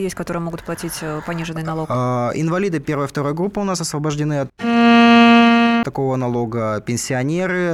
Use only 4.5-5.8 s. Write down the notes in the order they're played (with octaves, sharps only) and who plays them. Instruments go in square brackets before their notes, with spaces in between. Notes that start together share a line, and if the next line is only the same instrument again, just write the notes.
[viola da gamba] A#3